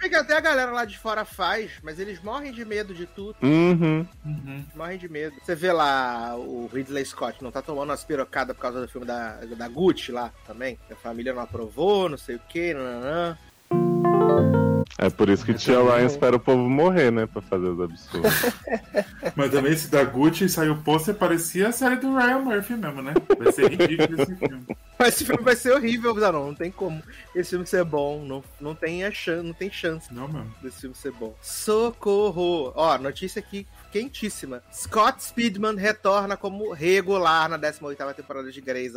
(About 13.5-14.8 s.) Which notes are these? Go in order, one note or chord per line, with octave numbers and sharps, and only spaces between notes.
D3 F3 A#3 F4
F4
G4
A4
D5
G2 D#3 A3 C4 C5
A#4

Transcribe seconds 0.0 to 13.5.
vê que até a galera lá de fora faz, mas eles morrem de medo de tudo. Uhum. Uhum. Morrem de medo. Você vê lá o Ridley Scott, não tá tomando umas pirocadas por causa do filme da, da Gucci lá também. A família não aprovou, não sei o que, nananã.